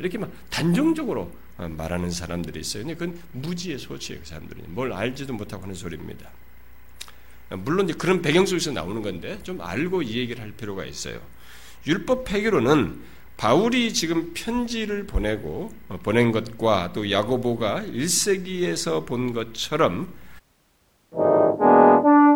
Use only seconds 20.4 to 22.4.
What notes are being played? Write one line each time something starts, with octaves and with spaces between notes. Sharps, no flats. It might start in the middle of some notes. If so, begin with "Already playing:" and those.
G#1 C#2 A2 E3 G3 D#4
E2 B2 G#3 A#3 B3 D4
D4